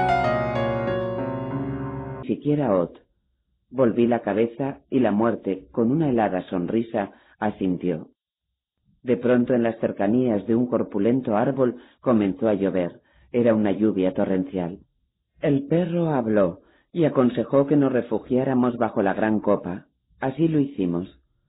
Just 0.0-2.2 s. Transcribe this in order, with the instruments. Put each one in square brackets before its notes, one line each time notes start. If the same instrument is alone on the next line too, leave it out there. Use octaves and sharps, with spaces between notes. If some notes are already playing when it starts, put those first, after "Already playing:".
Already playing: [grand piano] C2 F#3 F#5 G#5
F5
A#2 D#5
A#2 C#5
F#3 C#5
C3
C#2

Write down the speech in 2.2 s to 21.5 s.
siquiera Ot. Volví la cabeza y la muerte, con una helada sonrisa, asintió. De pronto en las cercanías de un corpulento árbol comenzó a llover. Era una lluvia torrencial. El perro habló y aconsejó que nos refugiáramos bajo la gran copa. Así lo hicimos.